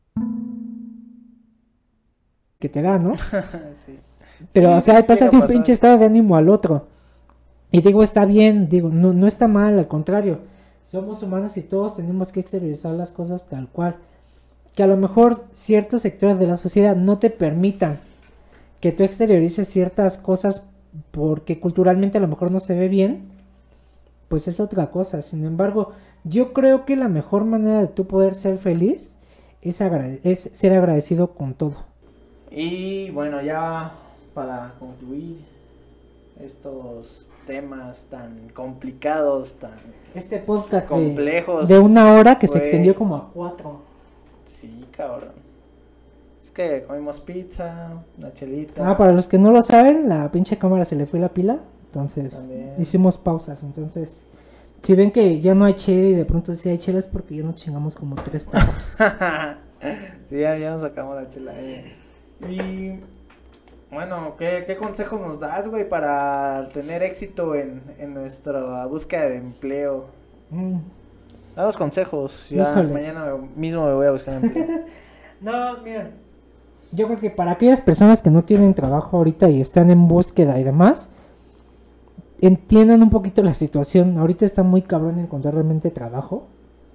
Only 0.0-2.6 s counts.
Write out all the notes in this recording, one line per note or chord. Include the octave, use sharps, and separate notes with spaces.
A3 B3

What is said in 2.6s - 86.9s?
que te da, ¿no? sí. Pero, o sea, pasa de un pinche estado de ánimo al otro. Y digo, está bien, digo, no, no está mal, al contrario. Somos humanos y todos tenemos que exteriorizar las cosas tal cual. Que a lo mejor ciertos sectores de la sociedad no te permitan que tú exteriorices ciertas cosas porque culturalmente a lo mejor no se ve bien, pues es otra cosa. Sin embargo, yo creo que la mejor manera de tú poder ser feliz es, es ser agradecido con todo. Y bueno, ya para concluir estos temas tan complicados, tan este podcast complejos de, una hora que se extendió como a cuatro. Sí, cabrón. Es que comimos pizza, una chelita. Ah, para los que no lo saben, la pinche cámara se le fue la pila, entonces hicimos pausas, entonces si ven que ya no hay chela y de pronto sí hay chela es porque ya nos chingamos como tres tacos. sí, ya, ya nos sacamos la chela. Eh. Y bueno, ¿qué, consejos nos das, güey, para tener éxito en, nuestra búsqueda de empleo? Mm. Dados consejos, ya mañana mismo me voy a buscar empleo. no, mira, yo creo que para aquellas personas que no tienen trabajo ahorita y están en búsqueda y demás, entiendan un poquito la situación. Ahorita está muy cabrón encontrar realmente trabajo.